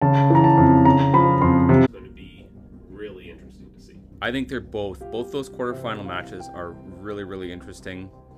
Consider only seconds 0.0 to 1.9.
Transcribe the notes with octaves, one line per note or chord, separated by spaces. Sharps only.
C#3 A5
E3 A#5
A5
F2
C#3 A#5
F3 B5
F2 C6
C3